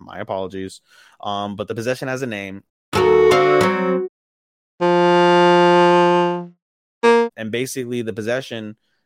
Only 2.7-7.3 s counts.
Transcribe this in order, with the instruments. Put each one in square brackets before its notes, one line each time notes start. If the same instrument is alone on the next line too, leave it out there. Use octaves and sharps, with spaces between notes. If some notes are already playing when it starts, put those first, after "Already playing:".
[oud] D#2 A4 A#4 [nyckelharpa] F#4
[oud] D3 C4 F5
F#3 C4
[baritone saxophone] F3
A#3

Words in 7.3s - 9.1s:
And basically the possession